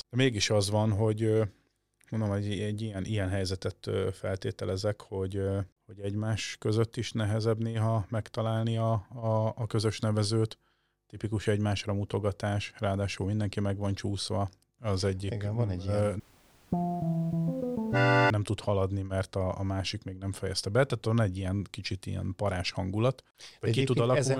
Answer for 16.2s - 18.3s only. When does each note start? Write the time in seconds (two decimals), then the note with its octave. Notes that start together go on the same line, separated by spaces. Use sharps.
16.72 F3
17.02 E3
17.33 E3
17.48 C4
17.62 B3
17.77 A3
17.92 B2 D4 G4 B4 F5 A5